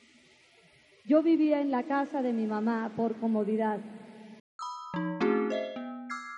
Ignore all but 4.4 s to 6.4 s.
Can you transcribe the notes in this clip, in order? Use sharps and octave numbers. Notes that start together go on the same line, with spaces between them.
B5 D#6 E6
F3 D#4
A3 C4 C#4 E4 F#4 G#4
C5 D#5 E5
B3
D6 E6 F6 G#6 C7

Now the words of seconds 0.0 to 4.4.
Yo vivía en la casa de mi mamá por comodidad